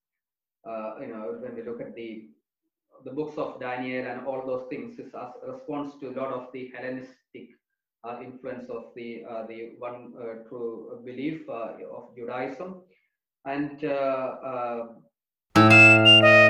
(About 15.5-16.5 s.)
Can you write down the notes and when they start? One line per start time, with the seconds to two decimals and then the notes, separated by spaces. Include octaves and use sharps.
15.56 A2 E6
15.70 F5 E7
16.05 F7
16.22 D#5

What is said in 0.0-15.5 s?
uh, you know, when we look at the the books of Daniel and all those things, is as a response to a lot of the Hellenistic uh, Uh, influence of the uh, the one uh, true belief uh, of Judaism, and uh,